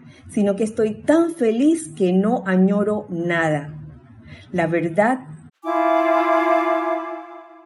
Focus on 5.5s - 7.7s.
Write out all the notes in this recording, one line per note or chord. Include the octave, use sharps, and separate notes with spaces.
E4 F4 G#5 D6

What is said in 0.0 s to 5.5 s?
sino que estoy tan feliz que no añoro nada. La verdad